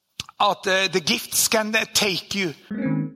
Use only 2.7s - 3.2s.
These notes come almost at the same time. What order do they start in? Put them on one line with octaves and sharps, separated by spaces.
G#3 A#3 C#4 C4 D#3